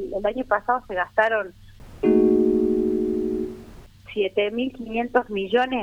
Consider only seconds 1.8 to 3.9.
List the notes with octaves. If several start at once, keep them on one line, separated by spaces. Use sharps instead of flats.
A3 A#3 D#4 F#4 G#4